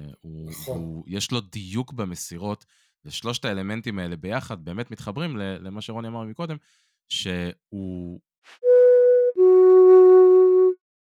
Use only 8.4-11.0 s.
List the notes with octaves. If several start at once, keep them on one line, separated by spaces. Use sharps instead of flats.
B4
F#4